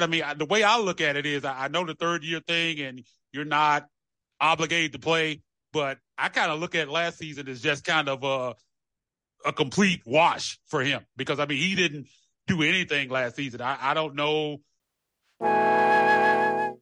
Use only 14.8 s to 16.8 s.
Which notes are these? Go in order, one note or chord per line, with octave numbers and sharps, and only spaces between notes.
B2 E3 A3 G#5